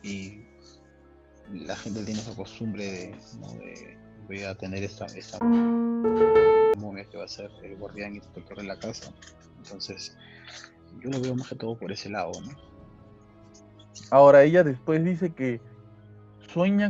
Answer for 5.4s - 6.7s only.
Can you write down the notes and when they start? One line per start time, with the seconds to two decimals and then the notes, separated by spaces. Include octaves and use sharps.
5.41 A#3
6.04 A4
6.20 A4
6.35 A4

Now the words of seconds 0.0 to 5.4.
y la gente tiene esa costumbre de, ¿no? de, voy a tener esta, esta